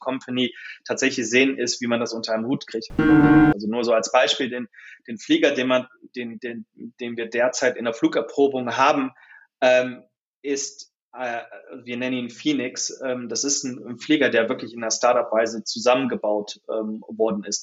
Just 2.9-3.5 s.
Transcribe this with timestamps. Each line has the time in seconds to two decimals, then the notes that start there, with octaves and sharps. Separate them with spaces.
2.99 D#3
3.09 D3
3.23 D#3